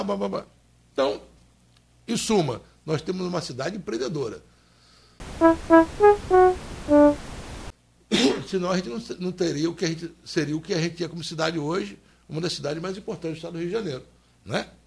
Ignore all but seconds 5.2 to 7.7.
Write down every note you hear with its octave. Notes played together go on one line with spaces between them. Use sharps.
E4
E4
G#4
F#4
D4